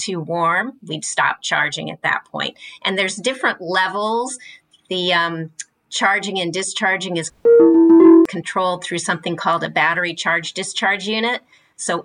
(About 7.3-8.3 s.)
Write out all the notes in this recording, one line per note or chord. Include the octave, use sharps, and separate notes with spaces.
A#4
E4
E4
E4
F#4
E4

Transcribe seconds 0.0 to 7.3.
too warm, we'd stop charging at that point. And there's different levels. The um, charging and discharging is